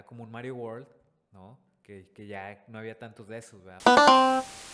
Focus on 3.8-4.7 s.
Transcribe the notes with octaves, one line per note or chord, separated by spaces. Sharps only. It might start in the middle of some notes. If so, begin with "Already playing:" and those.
B3
D4
C4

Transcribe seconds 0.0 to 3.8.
como un Mario World, ¿no? Que, que ya no había tantos de esos, ¿verdad?